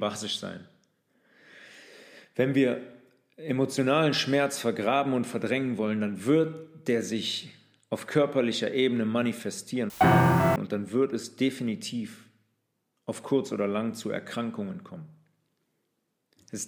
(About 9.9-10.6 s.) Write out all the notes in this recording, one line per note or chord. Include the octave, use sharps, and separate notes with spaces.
G1 F2 C3 E3 F#5
E5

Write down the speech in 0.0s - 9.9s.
basisch sein. Wenn wir emotionalen Schmerz vergraben und verdrängen wollen, dann wird der sich auf körperlicher Ebene manifestieren